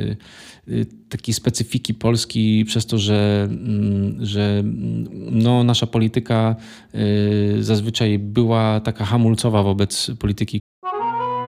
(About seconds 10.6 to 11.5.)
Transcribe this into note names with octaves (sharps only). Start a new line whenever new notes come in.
F#4
G#4
B2 B3 A#4
A#4
B4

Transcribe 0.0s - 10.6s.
y, y, takiej specyfiki Polski przez to, że, mm, że mm, no, nasza polityka y, zazwyczaj była taka hamulcowa wobec polityki